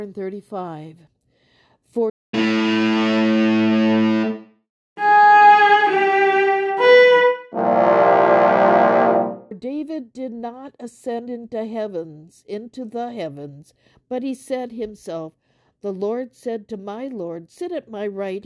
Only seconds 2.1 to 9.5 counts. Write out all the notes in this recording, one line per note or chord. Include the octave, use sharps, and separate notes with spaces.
A3 E4
G#4
G4
B4
C2 A#2 F3 G3 A#3